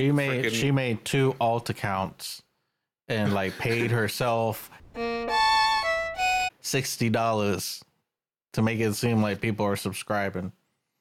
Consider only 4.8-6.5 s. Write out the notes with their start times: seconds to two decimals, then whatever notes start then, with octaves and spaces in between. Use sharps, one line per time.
4.96 A#3
5.30 A5 C#6
5.85 E5
6.16 F#5 D#7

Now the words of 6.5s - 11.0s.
sixty dollars to make it seem like people are subscribing.